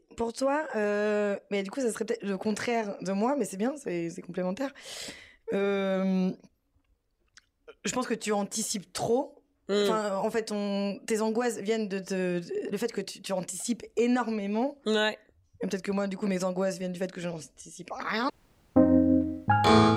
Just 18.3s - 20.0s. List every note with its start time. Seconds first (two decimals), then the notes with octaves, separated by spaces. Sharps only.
18.76 F2 C4 D#4
19.48 G#2 G#5 F6
19.65 E2 A2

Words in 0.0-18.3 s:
pour toi, euh, mais du coup, ça serait peut-être le contraire de moi, mais c'est bien, c'est complémentaire. Euh, je pense que tu anticipes trop. Mm. Enfin, en fait, on, tes angoisses viennent de, te- de- le fait que tu, tu anticipes énormément. Ouais. Peut-être que moi, du coup, mes angoisses viennent du fait que je n'anticipe rien.